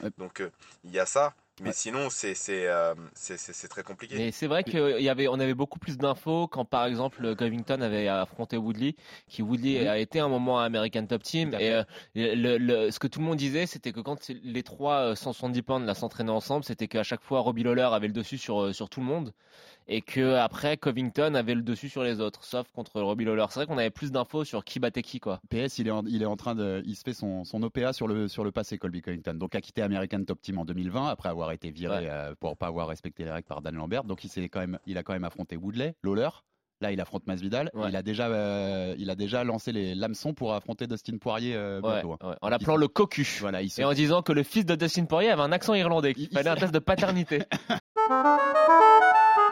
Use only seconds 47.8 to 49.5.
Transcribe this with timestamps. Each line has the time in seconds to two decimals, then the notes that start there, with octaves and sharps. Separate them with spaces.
47.97 A4
48.10 C4
48.24 D4
48.37 C#5
48.54 D#5
48.68 E4
48.80 A4
49.01 F#5
49.14 A5
49.37 G#4